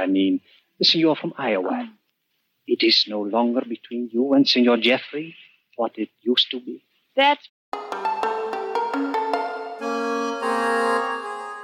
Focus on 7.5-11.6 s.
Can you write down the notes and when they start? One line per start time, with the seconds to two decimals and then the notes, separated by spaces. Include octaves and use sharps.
7.73 G#4
7.92 G3
8.05 A5
8.23 A3
8.53 G4
8.75 A#4
8.94 C#4
9.14 A4
9.33 F5
9.81 A#3 C#4 G#5
10.42 A#3 C4 G#4 C5 C#5 A#5
11.24 G#4